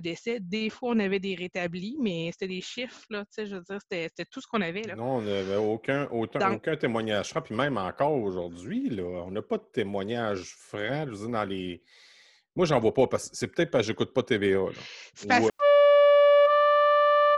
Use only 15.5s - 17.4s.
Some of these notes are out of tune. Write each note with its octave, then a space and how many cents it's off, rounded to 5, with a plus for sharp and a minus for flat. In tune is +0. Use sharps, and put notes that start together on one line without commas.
D5 -30
D5 +0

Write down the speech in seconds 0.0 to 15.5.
décès. Des fois, on avait des rétablis, mais c'était des chiffres, là, tu sais, je veux dire, c'était tout ce qu'on avait. Là. Non, on n'avait aucun, aucun, témoignage franc. Puis même encore aujourd'hui, là, on n'a pas de témoignage franc, je veux dire, dans les... Moi, j'en vois pas, parce que c'est peut-être parce que j'écoute pas TVA, là, ou,